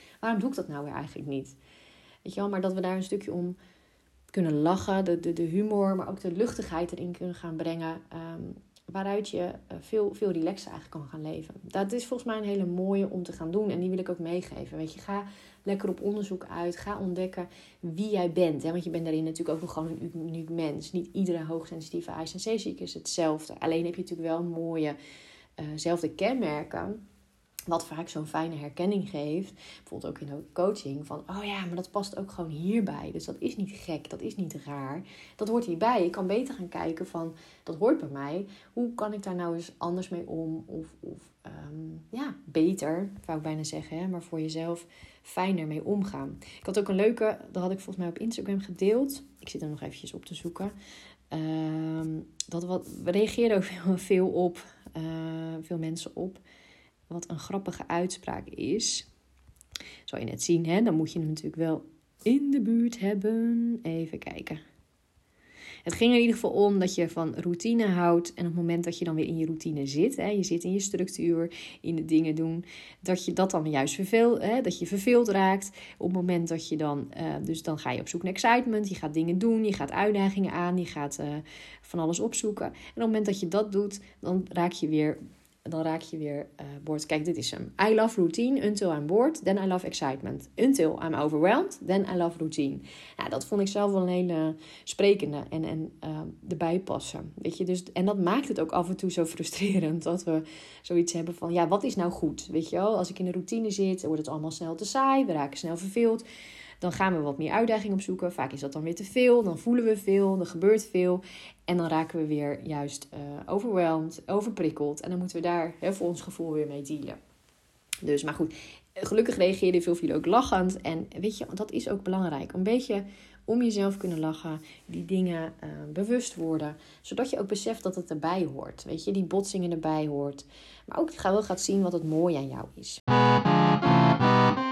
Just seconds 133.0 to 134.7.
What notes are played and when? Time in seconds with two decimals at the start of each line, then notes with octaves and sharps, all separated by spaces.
133.08 B2 G#3 B3
133.45 D3 F3 G#3
133.82 C3 E3 A3 C#4 F4
134.20 B2 G3 B3 D#4
134.57 C4